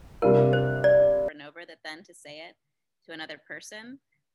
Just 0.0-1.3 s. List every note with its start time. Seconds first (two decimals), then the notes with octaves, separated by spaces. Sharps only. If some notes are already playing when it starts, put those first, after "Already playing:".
0.22 C3 G3 D4 F4 A#4
0.53 C5
0.84 D5